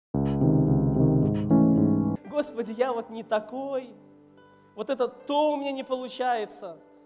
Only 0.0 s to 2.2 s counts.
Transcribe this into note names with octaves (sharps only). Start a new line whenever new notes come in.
C#2
C3 D#3
C#2
C3 D#3
G#2
E3 A3 C#4
G#2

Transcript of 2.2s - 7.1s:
Господи, я вот не такой, вот это то у меня не получается,